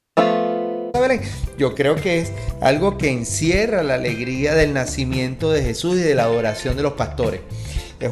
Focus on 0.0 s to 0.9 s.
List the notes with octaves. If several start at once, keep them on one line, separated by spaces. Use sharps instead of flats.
F3 A3 B3 F4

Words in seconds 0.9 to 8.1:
a ver. Yo creo que es algo que encierra la alegría del nacimiento de Jesús y de la adoración de los pastores. Es